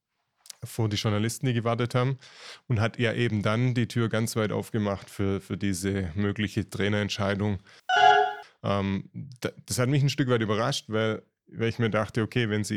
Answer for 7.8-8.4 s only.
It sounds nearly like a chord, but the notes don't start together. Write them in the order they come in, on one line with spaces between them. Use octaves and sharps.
F#5 F5 G#4